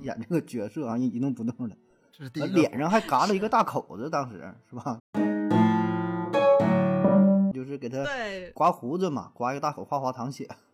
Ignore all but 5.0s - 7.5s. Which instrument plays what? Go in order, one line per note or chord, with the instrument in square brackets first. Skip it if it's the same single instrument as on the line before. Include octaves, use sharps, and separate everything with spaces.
[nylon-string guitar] G#3 D#4
A2 F3
A4 C#5 G#5
A2 D3 F#3
[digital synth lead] G3